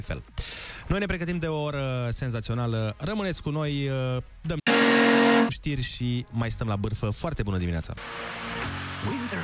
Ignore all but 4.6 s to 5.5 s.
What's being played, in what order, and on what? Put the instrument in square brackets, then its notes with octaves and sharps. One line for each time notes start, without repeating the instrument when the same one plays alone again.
[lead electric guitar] A#3 C#4